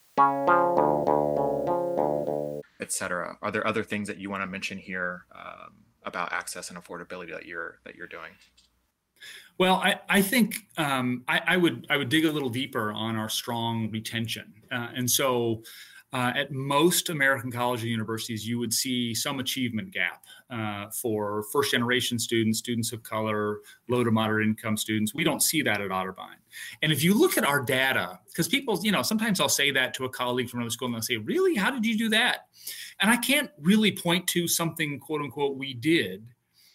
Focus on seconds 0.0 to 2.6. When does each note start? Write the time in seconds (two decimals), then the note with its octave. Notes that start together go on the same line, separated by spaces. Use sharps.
0.18 C#3 C#4
0.47 F3
0.77 D2
1.07 D2
1.37 C#3
1.67 F3
1.98 D2
2.27 D2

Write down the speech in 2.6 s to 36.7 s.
et cetera? Are there other things that you want to mention here um, about access and affordability that you're that you're doing? Well, I, I think um, I, I, would I would dig a little deeper on our strong retention, uh, and so uh, at most American colleges and universities, you would see some achievement gap uh, for first generation students, students of color, low to moderate income students. We don't see that at Otterbein. And if you look at our data, because people, you know, sometimes I'll say that to a colleague from another school and they'll say, Really? How did you do that? And I can't really point to something, quote unquote, we did